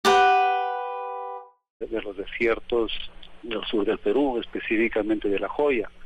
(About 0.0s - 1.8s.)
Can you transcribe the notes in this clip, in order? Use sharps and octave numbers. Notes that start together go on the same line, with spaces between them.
G4 B4 F#5